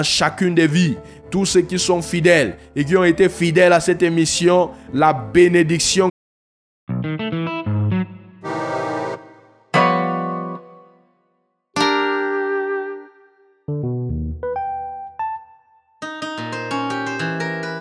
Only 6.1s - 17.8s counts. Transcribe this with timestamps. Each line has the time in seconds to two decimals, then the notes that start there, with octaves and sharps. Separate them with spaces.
6.89 B1
7.04 D#3
7.19 A3
7.32 E3
7.47 E4
7.66 G#2
7.91 F#3
8.44 A2 C3 D#3 E3 D#4 G4
9.74 F3 G3 B3 C#5 D#5
11.76 D4 G4 A#4
13.68 D3
13.83 B2
14.09 D#2
14.43 B4
14.56 G5
15.19 A5
16.02 D#4
16.22 D#4
16.38 A#2
16.52 C5
16.71 C#4
16.90 G4
17.06 C5
17.19 E3
17.40 A#4
17.63 B4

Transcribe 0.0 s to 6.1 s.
chacune des vies tous ceux qui sont fidèles et qui ont été fidèles à cette émission, la bénédiction